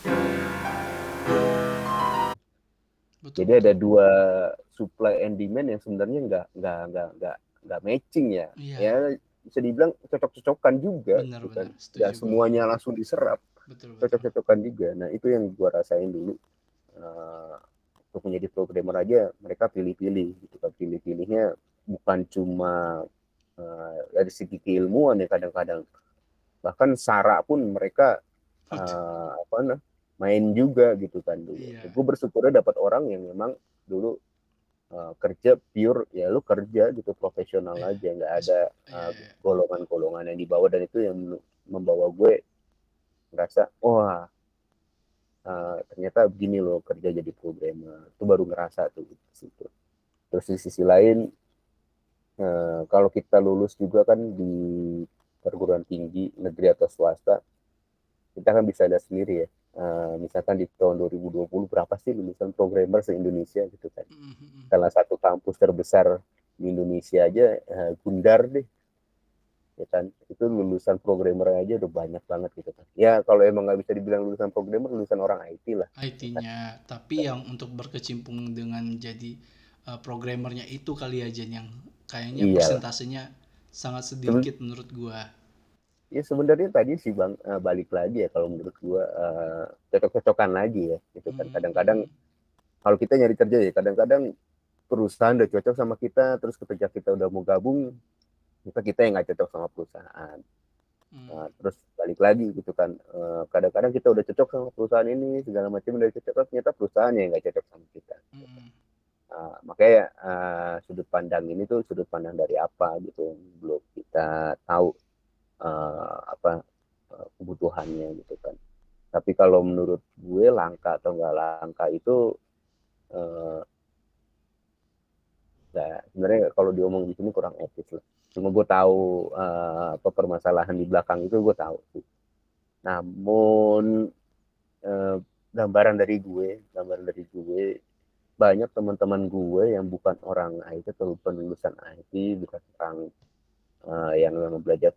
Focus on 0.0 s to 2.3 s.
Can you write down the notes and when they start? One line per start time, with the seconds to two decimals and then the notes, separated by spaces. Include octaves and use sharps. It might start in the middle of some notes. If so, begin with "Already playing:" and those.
0.05 F#1 F2 C#3 E3 G3
0.65 G5
1.26 E2 C3 E3 G#3
1.86 C6
2.00 B5
2.14 A#5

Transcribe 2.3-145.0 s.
loh. Betul, Jadi betul. ada dua supply and demand yang sebenarnya nggak nggak nggak nggak nggak matching ya. Iya. Ya bisa dibilang cocok-cocokan juga. Benar, gitu kan. benar. semuanya langsung diserap. Cocok-cocokan juga. Nah itu yang gua rasain dulu. Uh, untuk menjadi programmer aja mereka pilih-pilih gitu kan pilih-pilihnya bukan cuma dari segi keilmuan ya kadang-kadang bahkan sara pun mereka uh, apa nah, main juga gitu kan dulu. Yeah. Gue bersyukurnya dapat orang yang memang dulu uh, kerja pure ya lu kerja gitu profesional yeah. aja nggak ada uh, golongan-golongan yang dibawa dan itu yang membawa gue ngerasa wah uh, ternyata begini loh kerja jadi programmer itu baru ngerasa tuh gitu, situ. Terus di sisi lain Nah, kalau kita lulus juga kan di perguruan tinggi negeri atau swasta, kita kan bisa lihat sendiri ya. Uh, misalkan di tahun 2020 berapa sih lulusan programmer se Indonesia gitu kan? Mm-hmm. Salah satu kampus terbesar di Indonesia aja uh, Gundar deh, ya kan? Itu lulusan programmer aja udah banyak banget gitu kan. Ya kalau emang nggak bisa dibilang lulusan programmer, lulusan orang IT lah. IT-nya, tapi yang untuk berkecimpung dengan jadi uh, programmernya itu kali aja yang kayaknya iya. persentasenya sangat sedikit Seben menurut gua ya sebenarnya tadi sih bang uh, balik lagi ya kalau menurut gua uh, cocok-cocokan lagi ya gitu kan hmm. kadang-kadang kalau kita nyari kerja ya kadang-kadang perusahaan udah cocok sama kita terus ketika kita udah mau gabung kita kita yang nggak cocok sama perusahaan Hmm. Nah, terus balik lagi gitu kan Eh, kadang-kadang kita udah cocok sama perusahaan ini segala macam udah cocok ternyata perusahaannya yang nggak cocok sama kita Nah, makanya eh, sudut pandang ini tuh sudut pandang dari apa gitu belum kita tahu eh, apa eh, kebutuhannya gitu kan. Tapi kalau menurut gue langka atau nggak langka itu eh, nah, sebenarnya kalau diomong di sini kurang etis lah. Cuma gue tahu eh, apa permasalahan di belakang itu gue tahu sih. Namun eh, gambaran dari gue gambaran dari gue banyak teman-teman gue yang bukan orang IT atau penlulusan IT bukan orang eh, yang memang belajar